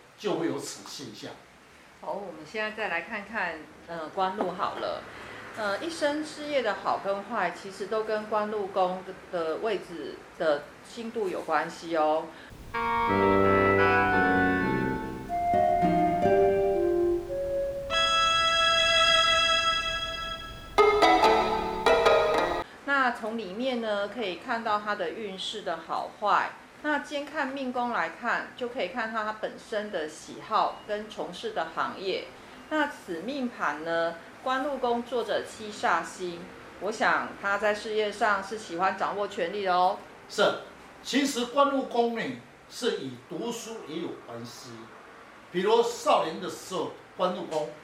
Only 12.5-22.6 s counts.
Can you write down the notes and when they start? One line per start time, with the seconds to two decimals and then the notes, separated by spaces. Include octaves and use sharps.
12.74 A#3 C#6
13.09 G2 E5
13.43 F2
13.78 E3 F#5
14.12 F#2 A3
14.59 C2
15.30 F5
15.53 F#4 D#5
15.82 F3 D#4
16.22 G4 D5
16.74 F4
17.29 C#5
17.91 E5 G#6
20.78 G#4 A4
21.02 E4 E5 F#5
21.23 F#3 A3 A5
21.86 A#4 B4 E5
22.06 A#4 C#5 D#5
22.34 D#3 F3